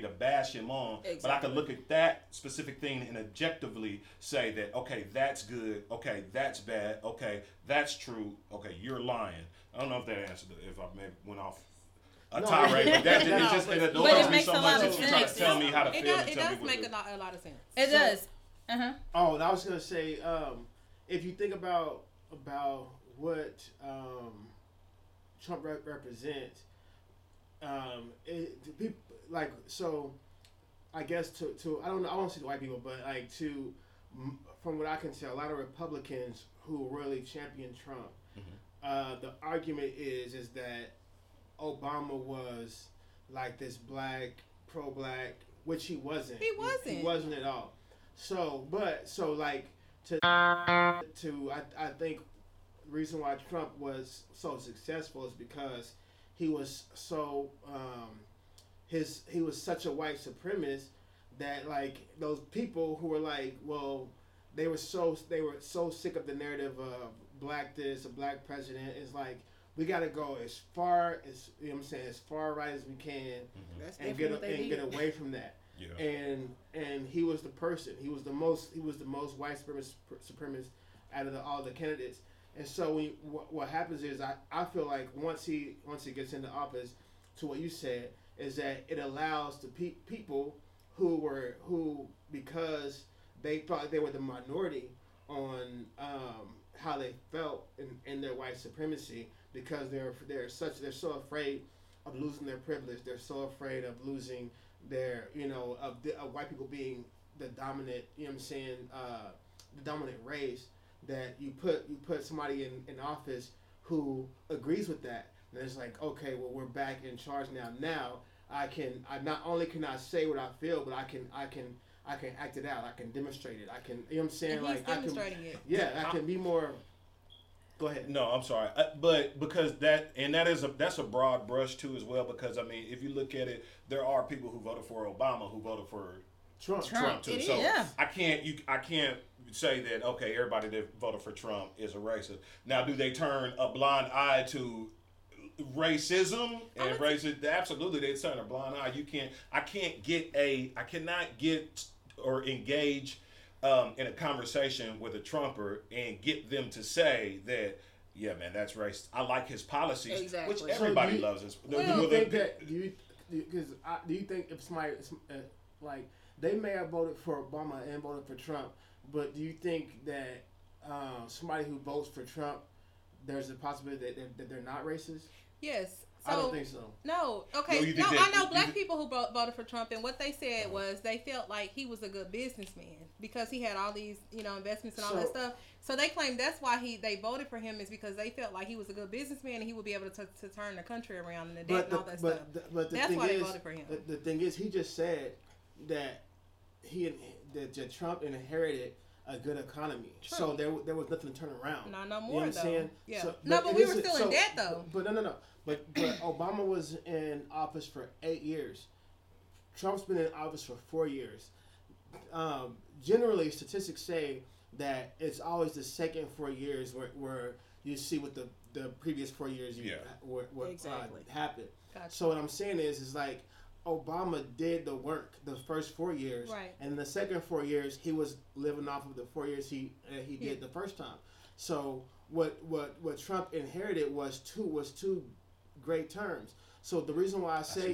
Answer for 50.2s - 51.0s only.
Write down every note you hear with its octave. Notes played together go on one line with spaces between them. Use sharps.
F3
F3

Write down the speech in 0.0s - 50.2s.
to bash him on. But I can look at that specific thing and objectively say that, okay, that's good. Okay, that's bad. Okay, that's true. Okay, you're lying. I don't know if that answered it, if I maybe went off a No. tirade, but that, No, it's just, it but- annoys but it me so a much lot that of you try to tell me how to It feel does, it does make a lot, a lot of sense. It So- does. Uh huh. Oh, and I was gonna say, um, if you think about about what um, Trump rep- represents, um, it, people like so. I guess to, to I don't know I won't say the white people, but like to from what I can tell, a lot of Republicans who really champion Trump, uh, the argument is is that Obama was like this black pro black, which he wasn't. He wasn't. He wasn't at all. So, but so like to